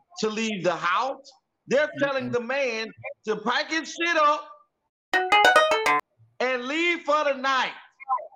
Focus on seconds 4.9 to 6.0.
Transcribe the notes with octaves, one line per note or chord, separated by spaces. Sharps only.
F#4
G#4
F#5
D#5
A4
D3